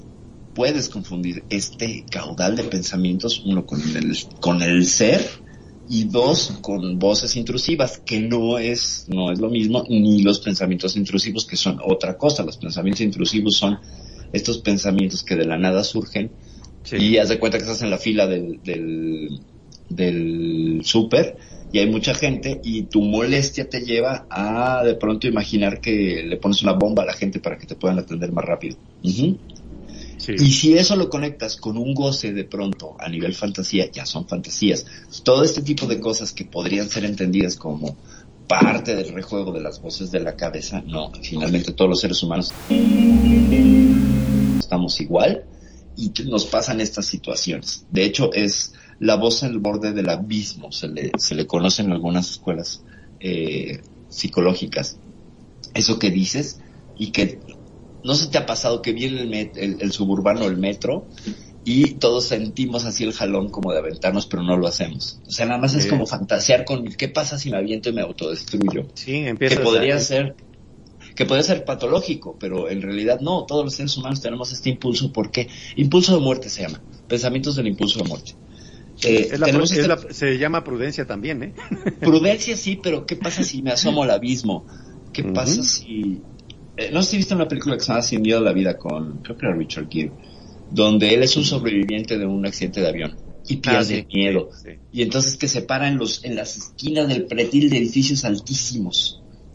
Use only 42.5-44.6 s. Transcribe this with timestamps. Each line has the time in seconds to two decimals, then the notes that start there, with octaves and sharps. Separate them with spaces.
42.70 G#3 A#3 C#4
42.91 G#3
42.97 A#3
43.11 C2
43.25 A#3
43.31 G#3
43.52 C2 G#3 C4
43.73 G#3
43.92 C3
44.14 G#3
44.34 G#3